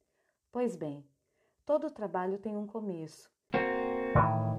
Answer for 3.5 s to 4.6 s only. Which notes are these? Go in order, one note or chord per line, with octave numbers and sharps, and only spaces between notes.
A#3 C4 F#4
A2 D#3 E3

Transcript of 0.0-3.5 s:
Pois bem, todo trabalho tem um começo,